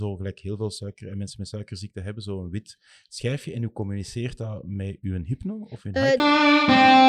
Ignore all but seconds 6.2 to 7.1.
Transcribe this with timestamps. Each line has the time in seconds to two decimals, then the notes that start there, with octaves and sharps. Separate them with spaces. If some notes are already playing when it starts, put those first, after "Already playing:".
Already playing: D4
6.69 C4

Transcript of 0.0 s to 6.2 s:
zo gelijk heel veel suiker en mensen met suikerziekte hebben, zo'n wit schijfje. En hoe communiceert dat met uw hypno of uw hypno?